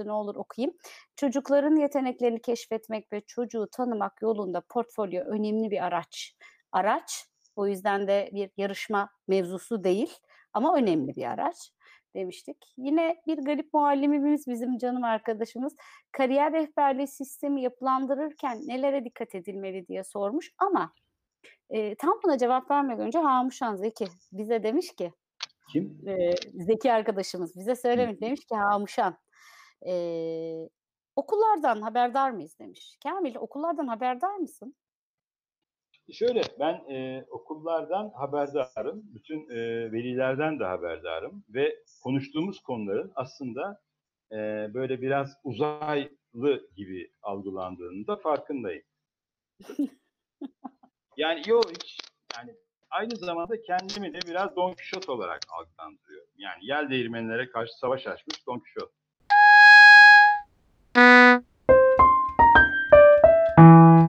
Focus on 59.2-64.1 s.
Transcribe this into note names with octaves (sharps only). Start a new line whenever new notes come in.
G#5
B3
C5
C6
A#5
G6
D5
E5
E3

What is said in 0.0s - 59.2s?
Ne olur okuyayım. Çocukların yeteneklerini keşfetmek ve çocuğu tanımak yolunda portfolyo önemli bir araç. Araç o yüzden de bir yarışma mevzusu değil ama önemli bir araç demiştik. Yine bir garip muallimimiz bizim canım arkadaşımız kariyer rehberliği sistemi yapılandırırken nelere dikkat edilmeli diye sormuş ama e, tam buna cevap vermeden önce Hamuşan Zeki bize demiş ki Kim? e, Zeki arkadaşımız bize söylemiş demiş ki Hamuşan e, okullardan haberdar mıyız demiş. Kamil okullardan haberdar mısın? Şöyle ben e, okullardan haberdarım. Bütün e, velilerden de haberdarım. Ve konuştuğumuz konuların aslında e, böyle biraz uzaylı gibi algılandığını da farkındayım. yani yok hiç yani aynı zamanda kendimi de biraz Don Quixote olarak algılandırıyorum. Yani yel değirmenlere karşı savaş açmış Don Quixote.